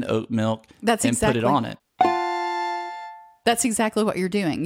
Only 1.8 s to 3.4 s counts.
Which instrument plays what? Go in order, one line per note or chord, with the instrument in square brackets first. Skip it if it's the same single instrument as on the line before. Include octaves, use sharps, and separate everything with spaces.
[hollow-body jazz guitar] F4 F#5 [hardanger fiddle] F5 A5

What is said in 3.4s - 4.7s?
That's exactly what you're doing.